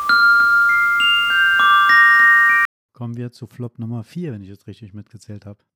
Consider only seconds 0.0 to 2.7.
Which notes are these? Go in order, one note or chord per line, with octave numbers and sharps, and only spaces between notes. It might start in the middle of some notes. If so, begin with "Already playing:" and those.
Already playing: D6
F6
F6
C7
F7
G6
D6
A#6
A#6
D7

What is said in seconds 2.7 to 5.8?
Kommen wir zu Flop Nummer 4, wenn ich jetzt richtig mitgezählt habe.